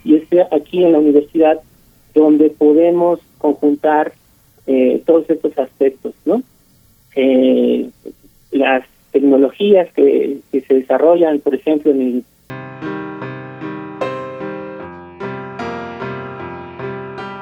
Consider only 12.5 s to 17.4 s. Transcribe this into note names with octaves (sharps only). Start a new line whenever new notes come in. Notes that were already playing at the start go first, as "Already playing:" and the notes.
Already playing: C3 D#3 G3
D#3 G3
C3
D#3 G3
C3 C4 C5
D#3 G3
F2
C3 G3
F2 A#3 A#4
C3 G3
F2
C3 G3
G3 G4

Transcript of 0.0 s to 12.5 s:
Y es aquí en la universidad donde podemos conjuntar eh, todos estos aspectos, ¿no? Eh, las tecnologías que, se desarrollan, por ejemplo, en,